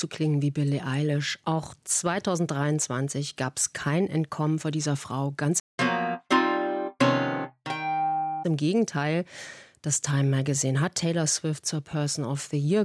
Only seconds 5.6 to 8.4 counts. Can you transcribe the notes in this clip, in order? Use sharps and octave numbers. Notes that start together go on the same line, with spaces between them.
F3 F#3 A#3 B3
G3 C4 D#4 F4
C3 D#3 F3 B3 C#4
D#3 G5